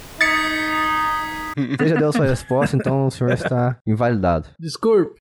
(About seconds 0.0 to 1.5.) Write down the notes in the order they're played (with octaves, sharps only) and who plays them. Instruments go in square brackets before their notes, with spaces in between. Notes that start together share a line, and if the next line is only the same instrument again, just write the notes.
[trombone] D#4 [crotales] D#6 G#6 B6 [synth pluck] A6 C#7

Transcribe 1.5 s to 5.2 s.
Você já deu sua resposta, então o senhor está invalidado. Desculpe.